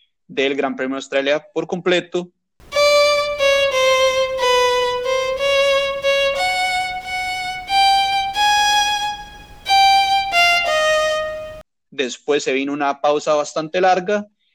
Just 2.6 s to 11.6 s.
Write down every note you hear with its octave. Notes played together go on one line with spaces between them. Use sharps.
D5
C#5
C5
B4
C5
C#5
C#5
F#5
F#5
G5
G#5
G5
F5
D#5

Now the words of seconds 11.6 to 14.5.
Después se vino una pausa bastante larga